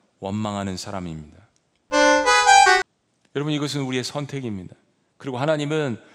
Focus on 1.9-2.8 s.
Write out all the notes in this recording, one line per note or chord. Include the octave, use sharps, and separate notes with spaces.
D4 C5
G#4 B4
G5 G#5
F#4 G4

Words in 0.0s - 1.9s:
원망하는 사람입니다.